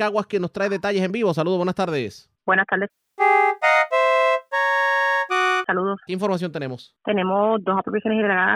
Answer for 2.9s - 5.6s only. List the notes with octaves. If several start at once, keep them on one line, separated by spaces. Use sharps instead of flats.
G4 G#4
D#5 F5 F#5 A#5 D#6
C5 E5
C#5 A#5
F#4 D6 D#6 F#6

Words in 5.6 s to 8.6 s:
saludos. ¿Qué información tenemos? Tenemos dos apropiaciones